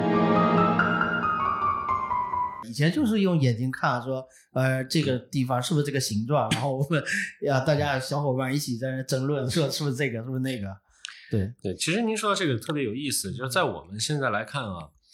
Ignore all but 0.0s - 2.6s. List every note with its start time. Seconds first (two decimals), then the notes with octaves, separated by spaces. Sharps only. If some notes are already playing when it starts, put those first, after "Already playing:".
Already playing: A2 F3 A#3 D#4 G#4
0.14 D6
0.35 D#6
0.57 E6
0.79 F6
1.01 F6
1.23 D#6
1.40 C#6
1.45 D6
1.62 D6
1.67 C#6
1.89 C6
2.10 B5
2.32 B5